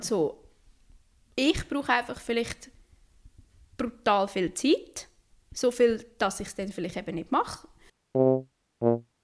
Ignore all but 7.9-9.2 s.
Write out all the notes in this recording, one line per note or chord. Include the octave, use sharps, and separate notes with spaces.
C3
A#2